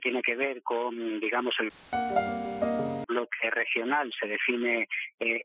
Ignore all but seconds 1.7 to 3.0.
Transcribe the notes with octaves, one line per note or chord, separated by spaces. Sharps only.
A#3 F#5
G3
F5
A#3
G3
A#3 D#5
C#3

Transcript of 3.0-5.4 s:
bloque regional se define eh,